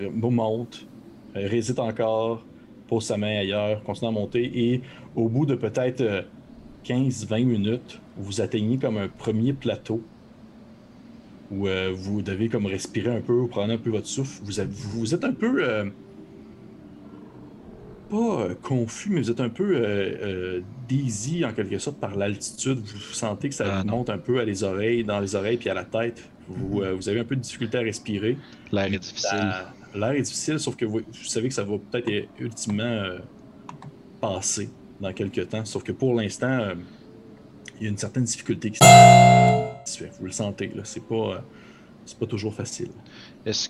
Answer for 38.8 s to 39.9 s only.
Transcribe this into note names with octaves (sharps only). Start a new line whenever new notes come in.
B1 E5 F5